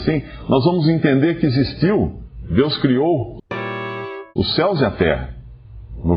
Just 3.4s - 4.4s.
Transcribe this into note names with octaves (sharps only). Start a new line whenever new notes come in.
A#2 G3 E4 G4 C#5 D5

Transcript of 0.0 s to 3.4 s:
assim, nós vamos entender que existiu, Deus criou